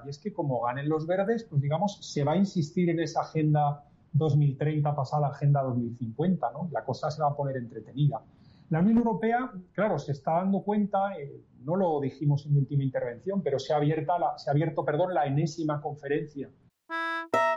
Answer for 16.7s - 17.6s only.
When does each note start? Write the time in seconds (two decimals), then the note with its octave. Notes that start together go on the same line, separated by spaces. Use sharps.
16.91 E4
17.34 E5 A#5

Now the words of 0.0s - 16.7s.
Y es que como ganen los verdes, pues digamos, se va a insistir en esa agenda 2030 pasada Agenda 2050, ¿no? La cosa se va a poner entretenida. La Unión Europea, claro, se está dando cuenta, eh, no lo dijimos en mi última intervención, pero se ha, abierta la, se ha abierto perdón, la enésima conferencia